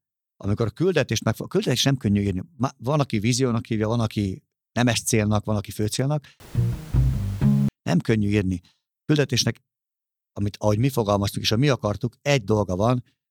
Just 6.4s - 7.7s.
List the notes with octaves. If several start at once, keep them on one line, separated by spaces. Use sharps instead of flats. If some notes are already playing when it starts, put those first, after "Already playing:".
A#2 F3
D#3
A#1 C3
G1
C#3 G#3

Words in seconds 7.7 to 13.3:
Nem könnyű írni. Küldetésnek, amit ahogy mi fogalmaztuk, és a mi akartuk, egy dolga van,